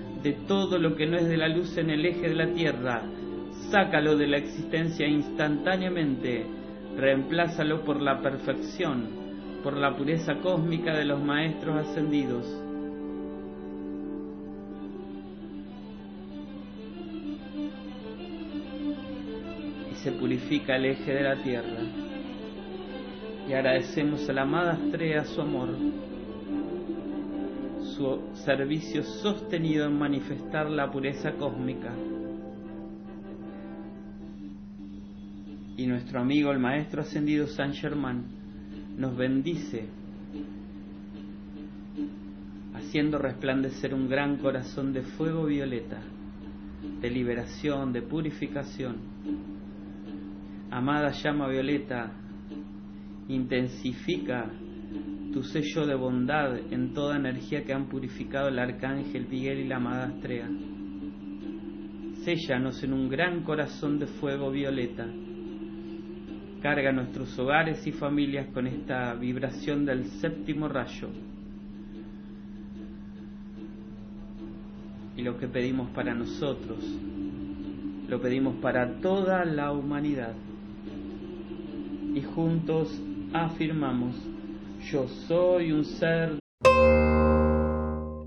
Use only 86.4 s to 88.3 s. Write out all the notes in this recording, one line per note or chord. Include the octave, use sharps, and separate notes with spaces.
D#2 C5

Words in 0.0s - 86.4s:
de todo lo que no es de la luz en el eje de la Tierra, sácalo de la existencia instantáneamente, reemplázalo por la perfección, por la pureza cósmica de los maestros ascendidos. Y se purifica el eje de la tierra. Y agradecemos a la amada estrella su amor, su servicio sostenido en manifestar la pureza cósmica. Y nuestro amigo el Maestro Ascendido San Germán nos bendice, haciendo resplandecer un gran corazón de fuego violeta, de liberación, de purificación. Amada llama violeta, intensifica tu sello de bondad en toda energía que han purificado el arcángel Miguel y la amada Astrea. Séllanos en un gran corazón de fuego violeta Carga nuestros hogares y familias con esta vibración del séptimo rayo. Y lo que pedimos para nosotros, lo pedimos para toda la humanidad. Y juntos afirmamos, yo soy un ser